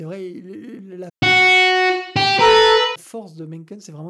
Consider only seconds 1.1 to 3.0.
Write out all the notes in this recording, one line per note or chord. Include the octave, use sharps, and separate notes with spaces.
F#4
G4
A4 B4 A#5 E6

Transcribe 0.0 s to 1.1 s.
vrai, la